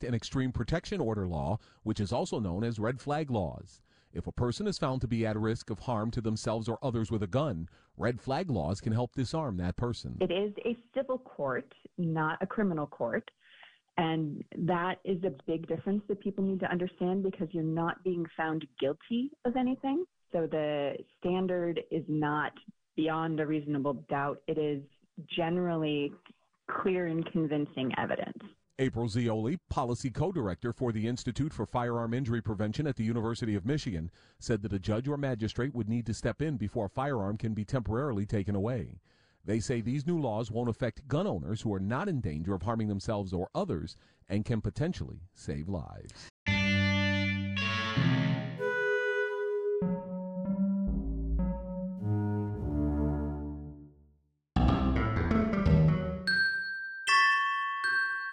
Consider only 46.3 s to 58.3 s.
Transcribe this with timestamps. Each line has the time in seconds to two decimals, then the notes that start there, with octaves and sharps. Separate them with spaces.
46.48 G2 D4
47.58 A3 C#5
47.96 C#2 B2 E3 C4
48.59 G#4 B4
49.82 F#3
50.45 G3
50.87 A1
51.39 F#3
52.00 G#2
52.59 D2
54.56 B1
54.68 C2
54.96 A2
55.16 E2
55.31 A3
55.53 G3
55.65 D#2
55.88 F#3
56.27 G6
57.07 C#6 A6 B6 E7 G7
57.84 G6